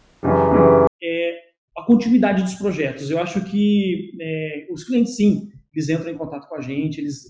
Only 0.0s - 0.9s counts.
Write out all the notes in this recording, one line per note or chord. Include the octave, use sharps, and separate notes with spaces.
F#2 C#3 E3 G3
F#2 C#3 E3 G3